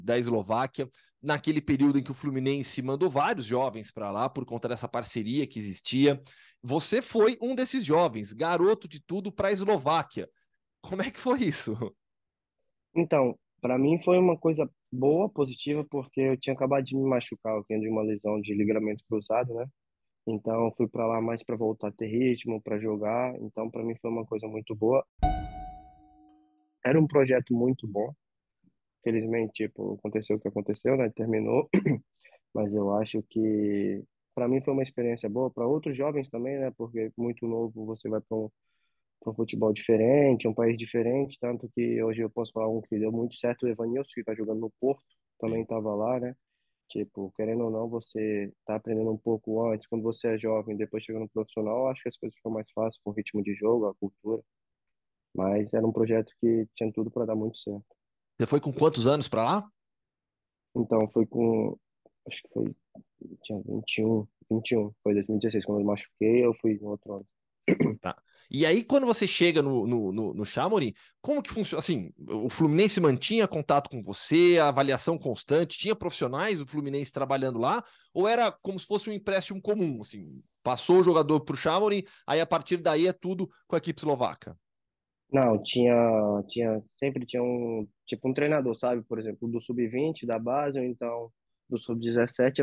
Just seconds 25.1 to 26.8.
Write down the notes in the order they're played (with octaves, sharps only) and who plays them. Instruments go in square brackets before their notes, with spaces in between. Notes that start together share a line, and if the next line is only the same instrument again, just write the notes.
[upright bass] D#4 [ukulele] F#5